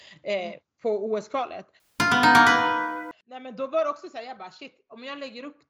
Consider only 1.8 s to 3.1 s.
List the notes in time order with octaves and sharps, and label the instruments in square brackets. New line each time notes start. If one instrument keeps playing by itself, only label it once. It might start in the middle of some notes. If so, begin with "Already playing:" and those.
[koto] F4
B3
D#4
A#3
B4